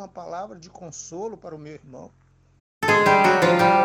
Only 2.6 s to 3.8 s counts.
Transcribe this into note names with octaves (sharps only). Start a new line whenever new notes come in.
A4
G#3 G#4
G3 G4
F#3 F#4
F3 F4
G3 G4